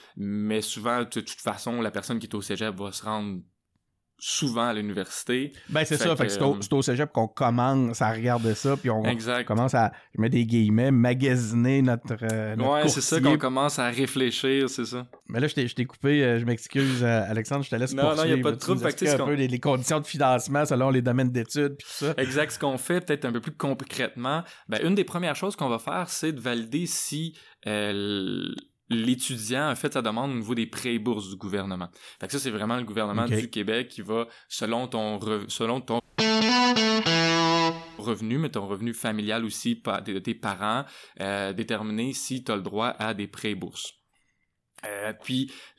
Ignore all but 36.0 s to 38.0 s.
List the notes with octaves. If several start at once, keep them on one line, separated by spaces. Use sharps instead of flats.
A3
A3
B3
A3
E3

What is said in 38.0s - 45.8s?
revenu, mais ton revenu familial aussi de tes parents, euh, déterminer si tu as le droit à des prêts et bourses. Euh, puis